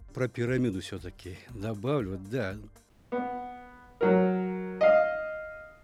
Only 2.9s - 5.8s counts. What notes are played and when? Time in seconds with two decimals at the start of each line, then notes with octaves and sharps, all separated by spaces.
3.12 B3
4.01 F#3 A#4
4.81 D#5 F5